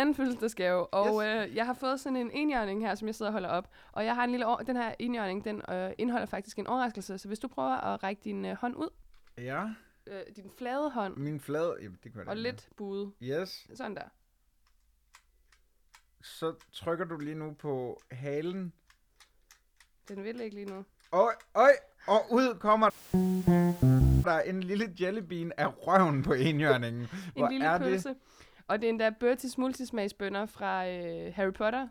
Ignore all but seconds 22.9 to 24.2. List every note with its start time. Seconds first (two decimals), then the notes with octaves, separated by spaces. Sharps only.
23.14 F#3
23.47 F3
23.82 C3
24.01 C2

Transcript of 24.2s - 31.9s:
der en lille jellybean af røven på enhjørningen. Hvor En lille er pølse. det? Og det er endda Bertis multismagsbønner fra øh, Harry Potter,